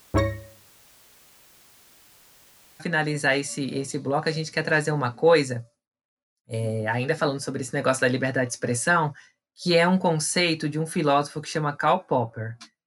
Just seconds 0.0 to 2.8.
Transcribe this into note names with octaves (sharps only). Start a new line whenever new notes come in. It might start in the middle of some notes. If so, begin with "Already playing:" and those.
D2 G#2 E4 C#5 A#6 C#7